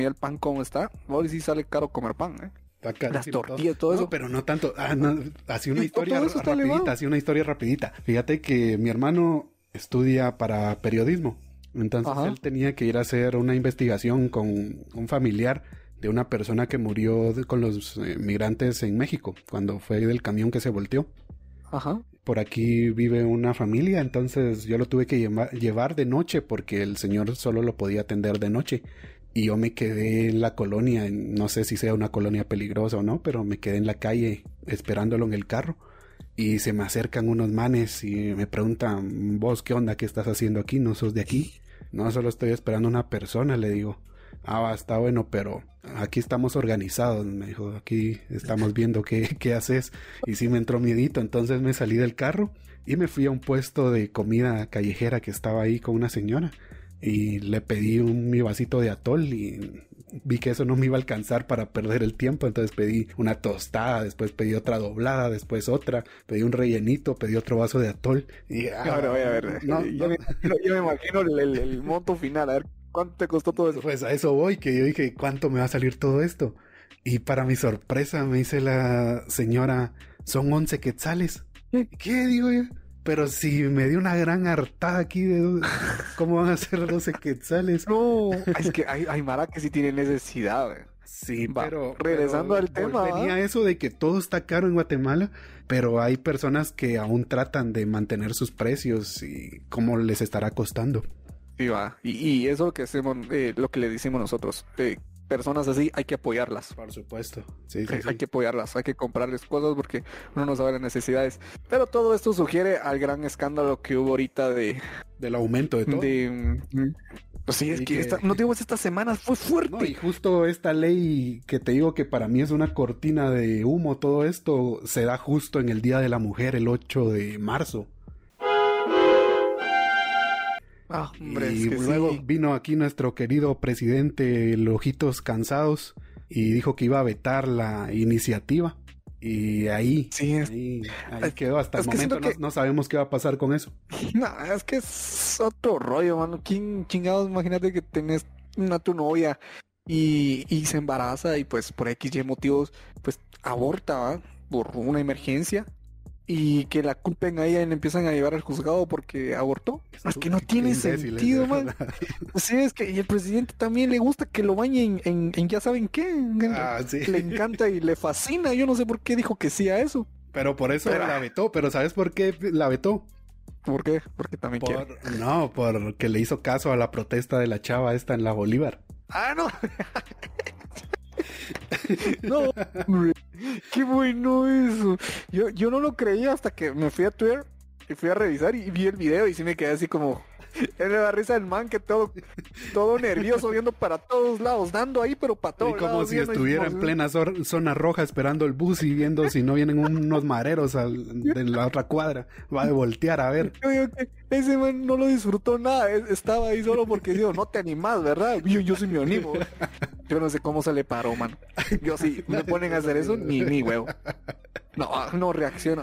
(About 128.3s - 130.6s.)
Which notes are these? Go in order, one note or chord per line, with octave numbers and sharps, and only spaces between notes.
G#4 B4 F5
E4 F#4 G#4 B4 C5
F5 G5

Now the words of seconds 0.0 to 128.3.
Mira el pan cómo está. Ahora sí sale caro comer pan, ¿eh? Las tortillas, todo, eso. pero no tanto. Ah, no, así una historia rapidita, así una historia rapidita. Fíjate que mi hermano estudia para periodismo. Entonces él tenía que ir a hacer una investigación con un familiar de una persona que murió con los eh, migrantes en México, cuando fue del camión que se volteó. Ajá. Por aquí vive una familia, entonces yo lo tuve que llevar de noche porque el señor solo lo podía atender de noche. Y yo me quedé en la colonia, no sé si sea una colonia peligrosa o no, pero me quedé en la calle esperándolo en el carro. Y se me acercan unos manes y me preguntan, vos, ¿qué onda? ¿Qué estás haciendo aquí? ¿No sos de aquí? No, solo estoy esperando a una persona, le digo. Ah, está bueno, pero aquí estamos organizados, me dijo, aquí estamos viendo qué, qué haces. Y sí me entró miedito, entonces me salí del carro y me fui a un puesto de comida callejera que estaba ahí con una señora. y le pedí un, mi vasito de atol y vi que eso no me iba a alcanzar para perder el tiempo, entonces pedí una tostada, después pedí otra doblada, después otra, pedí un rellenito, pedí otro vaso de atol y Ahora voy a ver, no, yo, me, yo, me, imagino el, el, monto final, a ver cuánto te costó todo eso. Pues a eso voy, que yo dije, ¿cuánto me va a salir todo esto? Y para mi sorpresa me dice la señora, son 11 quetzales. ¿Qué digo yo? Pero si me dio una gran hartada aquí de cómo van a ser 12 quetzales. No, es que hay, hay Mara que sí tiene necesidad. Sí, pero regresando al tema. Tenía eso de que todo está caro en Guatemala, pero hay personas que aún tratan de mantener sus precios y cómo les estará costando. Sí, va. Y, y eso lo que hacemos, eh, lo que le decimos nosotros. Eh, personas así hay que apoyarlas. Por supuesto. Sí, sí, hay, que apoyarlas, hay que comprarles cosas porque uno no sabe las necesidades. Pero todo esto sugiere al gran escándalo que hubo ahorita de... Del aumento de todo. De, pues sí, es que, no digo estas semanas fue fuerte. y justo esta ley que te digo que para mí es una cortina de humo, todo esto se da justo en el Día de la Mujer, el 8 de marzo.